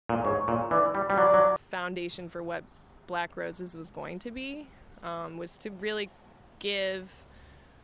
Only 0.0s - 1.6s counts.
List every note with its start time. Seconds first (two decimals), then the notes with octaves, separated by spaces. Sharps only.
0.09 A#2
0.24 G#2 C#5
0.48 A#2
0.71 E3 D5
0.95 G3
1.10 G3
1.18 F#3 D5
1.34 F#3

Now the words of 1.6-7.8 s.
foundation for what Black Roses was going to be. Um, was to really give